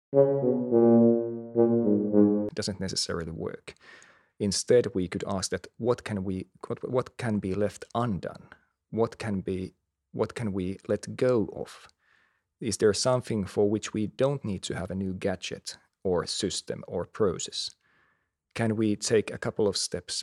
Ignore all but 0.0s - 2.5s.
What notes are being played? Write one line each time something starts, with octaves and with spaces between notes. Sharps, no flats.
C#3
B2
A#2
A#2
G#2
G#2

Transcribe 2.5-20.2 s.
doesn't necessarily work. Instead, we could ask that what can we what, what can be left undone? What can be what can we let go of? Is there something for which we don't need to have a new gadget or system or process? Can we take a couple of steps